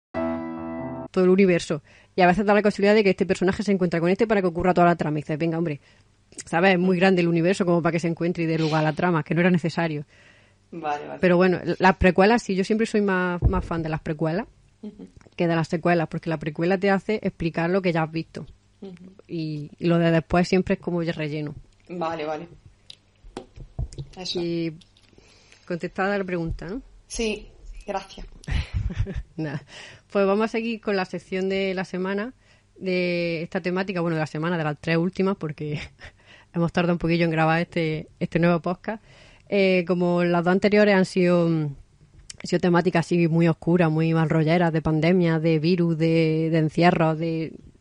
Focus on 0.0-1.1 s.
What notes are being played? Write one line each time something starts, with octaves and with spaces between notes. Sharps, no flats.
E2 E4 E5
E2
E2
C3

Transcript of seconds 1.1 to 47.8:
Todo el universo. Y a veces da la casualidad de que este personaje se encuentra con este para que ocurra toda la trama. Y dices, venga, hombre, ¿sabes? Es muy grande el universo como para que se encuentre y dé lugar a la trama, que no era necesario. Vale, vale. Pero bueno, las precuelas, sí, yo siempre soy más, más fan de las precuelas que de las secuelas, porque la precuela te hace explicar lo que ya has visto. y, y lo de después siempre es como ya relleno. Vale, vale. Eso. Y contestada la pregunta, ¿no? Sí, gracias. Nada. Pues vamos a seguir con la sección de la semana de esta temática, bueno, de la semana, de las tres últimas, porque hemos tardado un poquillo en grabar este, este nuevo podcast. Eh, como las dos anteriores han sido, temáticas así muy oscuras, muy mal rolleras, de pandemia, de virus, de, de encierros, de